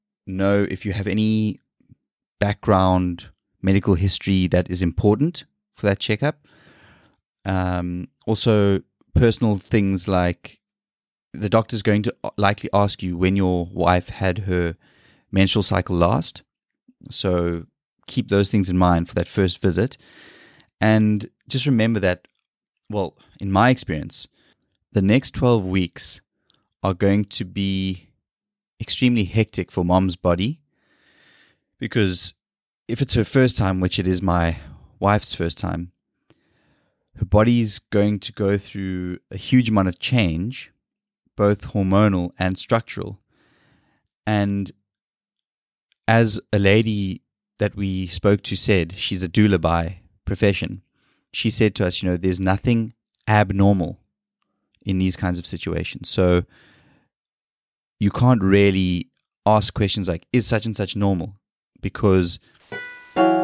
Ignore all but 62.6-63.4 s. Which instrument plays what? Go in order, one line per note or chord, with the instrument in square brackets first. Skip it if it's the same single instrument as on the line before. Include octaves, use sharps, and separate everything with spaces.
[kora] B4
E3 F#3 F5